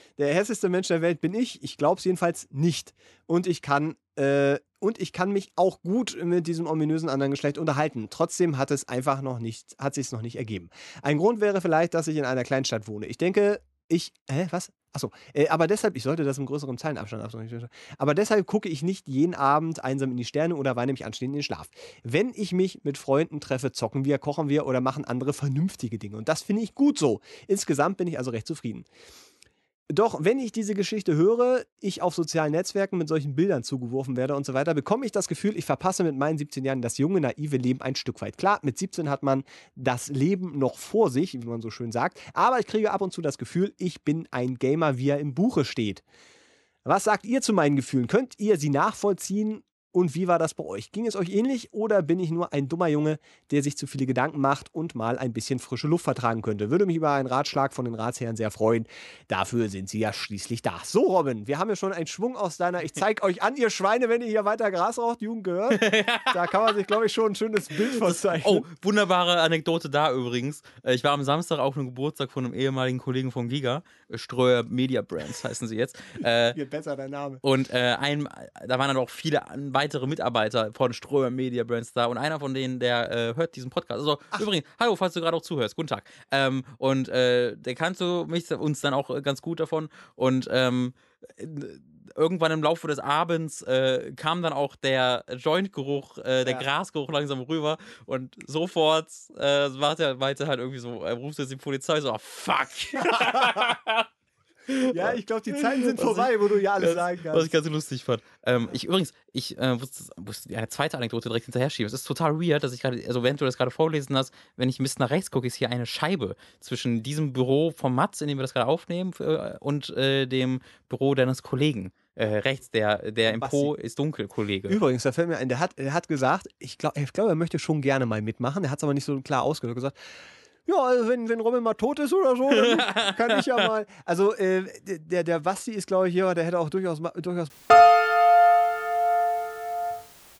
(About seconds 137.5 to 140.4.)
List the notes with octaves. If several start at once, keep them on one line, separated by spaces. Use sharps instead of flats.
A4 F5 D#6